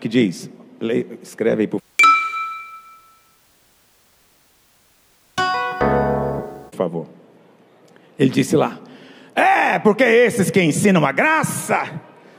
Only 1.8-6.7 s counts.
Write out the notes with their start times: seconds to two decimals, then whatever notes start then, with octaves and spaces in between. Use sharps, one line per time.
1.99 E6 D7
5.38 F#4
5.54 B4
5.81 C#2 A3 B3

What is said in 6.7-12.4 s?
favor. Ele disse lá: é, porque esses que ensinam a graça,